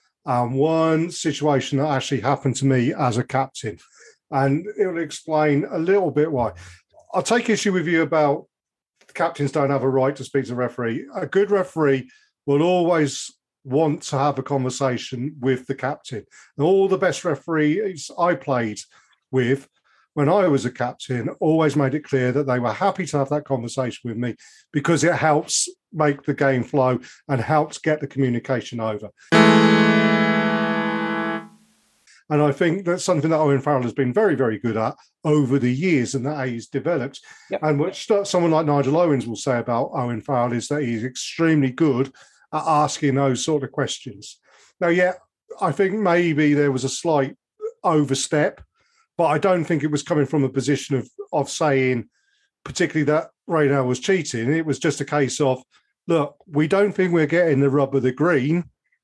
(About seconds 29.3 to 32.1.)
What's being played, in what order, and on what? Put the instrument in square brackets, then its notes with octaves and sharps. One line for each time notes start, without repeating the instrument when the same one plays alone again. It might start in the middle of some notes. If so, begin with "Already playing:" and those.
[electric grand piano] E3 G#3 A3